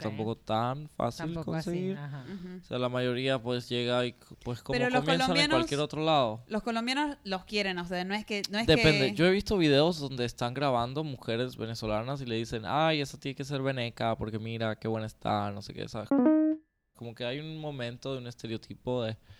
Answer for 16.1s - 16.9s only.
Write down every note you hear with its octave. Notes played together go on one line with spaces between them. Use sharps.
C#4
B3
D#4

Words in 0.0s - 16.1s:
tampoco tan fácil Tampoco así. conseguir. O sea, la mayoría pues llega y pues como Pero comienzan en colombianos- cualquier otro lado. Los colombianos los quieren, o sea, no es que. No es Depende. que- Yo he visto videos donde están grabando mujeres venezolanas y le dicen, ay, esa tiene que ser veneca porque mira qué buena está, no sé qué, ¿sabes?